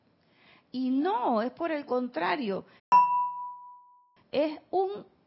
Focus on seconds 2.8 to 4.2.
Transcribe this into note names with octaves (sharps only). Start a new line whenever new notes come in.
B5